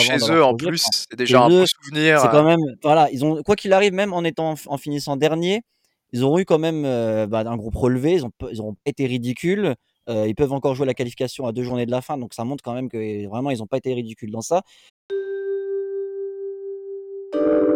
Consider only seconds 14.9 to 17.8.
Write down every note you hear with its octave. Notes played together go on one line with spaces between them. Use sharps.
G4
D4 D#4 G4 A4 B4 D5